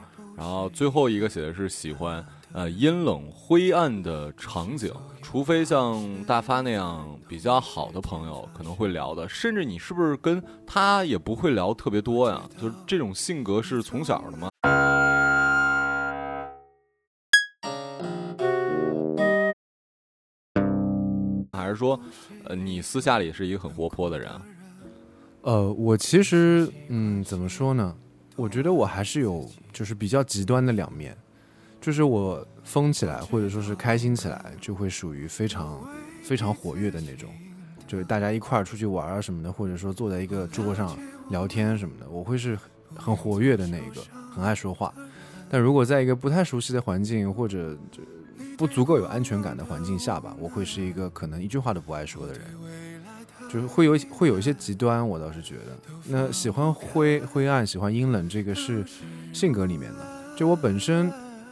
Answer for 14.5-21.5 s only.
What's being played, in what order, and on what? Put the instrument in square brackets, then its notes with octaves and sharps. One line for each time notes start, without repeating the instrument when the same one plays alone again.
[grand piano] C#2 [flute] F6
[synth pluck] G#6
[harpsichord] C#3 D4 A#5
A#1 D#3
[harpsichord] C3 [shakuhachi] F#4
[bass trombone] D#2
[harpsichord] G3 [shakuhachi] D#5
[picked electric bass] C2 G2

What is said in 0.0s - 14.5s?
然后最后一个写的是喜欢。呃，阴冷灰暗的场景，除非像大发那样比较好的朋友可能会聊的，甚至你是不是跟他也不会聊特别多呀？就是这种性格是从小的吗？